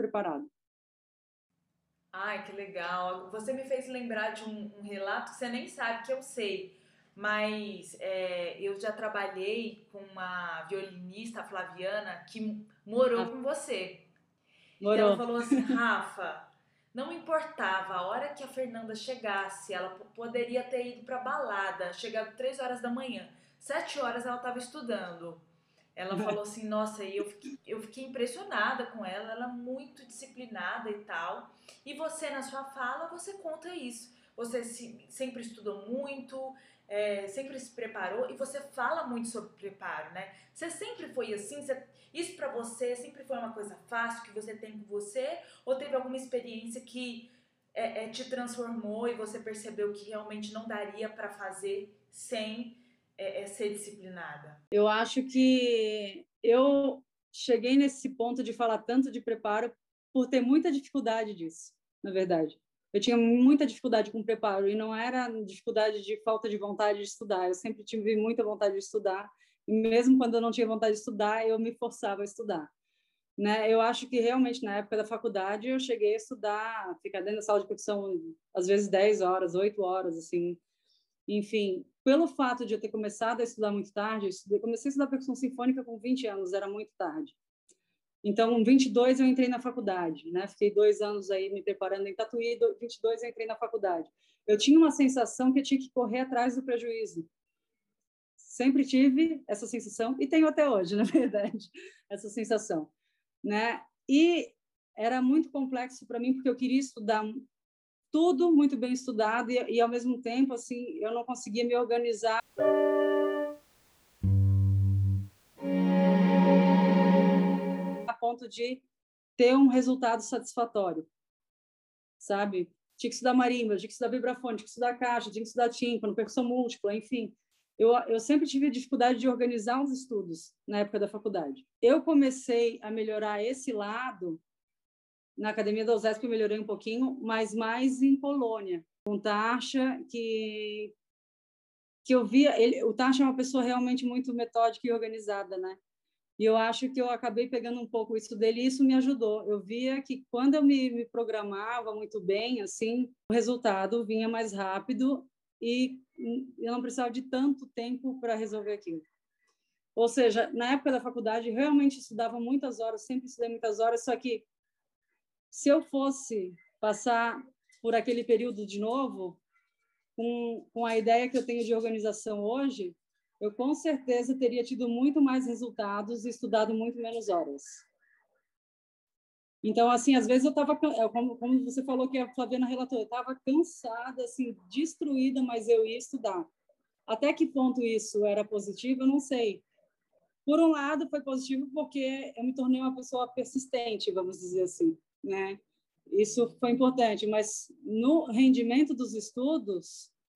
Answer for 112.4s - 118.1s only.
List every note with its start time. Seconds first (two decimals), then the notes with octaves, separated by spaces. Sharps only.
112.59 D4 G4 C5 D5 D#5
114.23 G2
115.60 F3 F#3 G#3 C#4 A#4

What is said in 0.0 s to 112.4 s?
preparado. Ai, que legal. Você me fez lembrar de um, um relato que você nem sabe que eu sei, mas é, eu já trabalhei com uma violinista flaviana que morou ah. com você. Morou. E ela falou assim, Rafa, não importava a hora que a Fernanda chegasse, ela poderia ter ido para balada, chegado três horas da manhã, sete horas ela estava estudando. Ela falou assim, nossa, eu fiquei, eu fiquei impressionada com ela, ela é muito disciplinada e tal. E você na sua fala você conta isso. Você se, sempre estudou muito, é, sempre se preparou e você fala muito sobre preparo, né? Você sempre foi assim? Você, isso para você sempre foi uma coisa fácil que você tem com você? Ou teve alguma experiência que é, é, te transformou e você percebeu que realmente não daria para fazer sem é, é, ser disciplinada? Eu acho que eu cheguei nesse ponto de falar tanto de preparo por ter muita dificuldade disso, na verdade eu tinha muita dificuldade com o preparo e não era dificuldade de falta de vontade de estudar. Eu sempre tive muita vontade de estudar, E mesmo quando eu não tinha vontade de estudar, eu me forçava a estudar. Né? Eu acho que realmente na época da faculdade eu cheguei a estudar, ficar dentro da sala de percussão às vezes 10 horas, 8 horas, assim. Enfim, pelo fato de eu ter começado a estudar muito tarde, eu comecei a estudar percussão sinfônica com 20 anos, era muito tarde. Então, com 22 eu entrei na faculdade, né? Fiquei dois anos aí me preparando em Tatuí, 22 eu entrei na faculdade. Eu tinha uma sensação que eu tinha que correr atrás do prejuízo. Sempre tive essa sensação e tenho até hoje, na verdade, essa sensação, né? E era muito complexo para mim porque eu queria estudar tudo muito bem estudado e, e ao mesmo tempo assim eu não conseguia me organizar